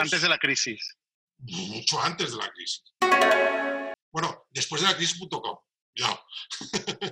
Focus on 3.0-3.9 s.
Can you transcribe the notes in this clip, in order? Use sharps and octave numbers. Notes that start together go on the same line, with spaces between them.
F#4
C#4
A3
C#4